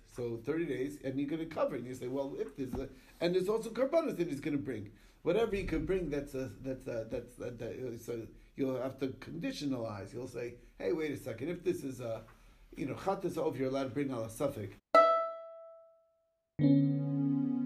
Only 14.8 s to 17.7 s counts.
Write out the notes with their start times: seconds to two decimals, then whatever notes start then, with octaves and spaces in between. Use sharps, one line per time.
14.95 E5
16.59 D3 B3 C#4